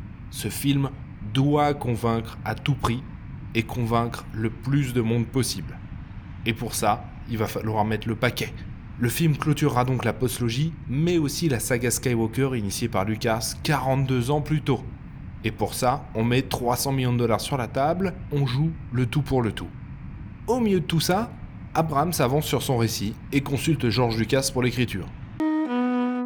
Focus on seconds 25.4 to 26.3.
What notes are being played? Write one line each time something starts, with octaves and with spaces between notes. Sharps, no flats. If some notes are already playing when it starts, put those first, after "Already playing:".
Already playing: D#4
B3